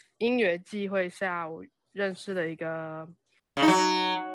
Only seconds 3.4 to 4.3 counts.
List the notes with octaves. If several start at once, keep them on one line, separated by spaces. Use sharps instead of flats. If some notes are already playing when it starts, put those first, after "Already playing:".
C#3
D#4
F#3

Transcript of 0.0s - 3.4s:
因缘际会下，我认识了一个。